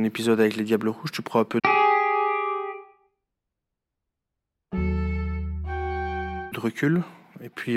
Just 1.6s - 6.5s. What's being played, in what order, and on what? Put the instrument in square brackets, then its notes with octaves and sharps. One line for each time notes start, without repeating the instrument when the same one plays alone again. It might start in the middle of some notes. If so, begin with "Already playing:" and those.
[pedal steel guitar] G4 G#4
[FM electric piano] D#2 F#3 [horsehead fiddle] A4
[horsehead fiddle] F#4 G5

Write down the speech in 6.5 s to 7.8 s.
de recul. Et puis,